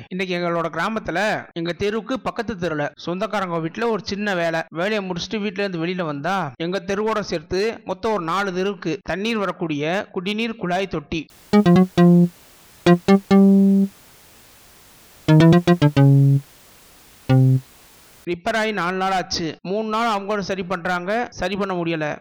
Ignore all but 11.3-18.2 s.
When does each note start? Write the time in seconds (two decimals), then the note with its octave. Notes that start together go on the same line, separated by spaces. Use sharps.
11.53 G#3
11.66 F3
11.76 F#3
11.98 F3
12.86 F3
13.08 G3
13.31 G3
15.28 D#3
15.40 E3
15.52 F3
15.67 F3
15.82 D3
15.97 C#3
17.29 C3